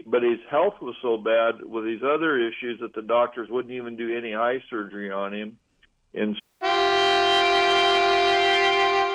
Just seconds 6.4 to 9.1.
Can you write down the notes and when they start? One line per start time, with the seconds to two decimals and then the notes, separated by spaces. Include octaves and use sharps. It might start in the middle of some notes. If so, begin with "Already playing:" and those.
6.64 F4 G4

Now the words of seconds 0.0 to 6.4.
but his health was so bad with these other issues that the doctors wouldn't even do any eye surgery on him in